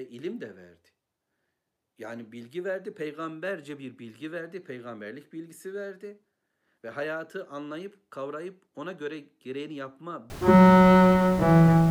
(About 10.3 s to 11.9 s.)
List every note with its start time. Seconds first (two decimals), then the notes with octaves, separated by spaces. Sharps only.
10.44 F#3
11.40 E3